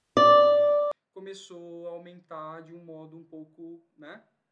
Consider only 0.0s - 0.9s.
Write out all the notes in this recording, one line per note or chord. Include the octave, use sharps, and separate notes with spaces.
D5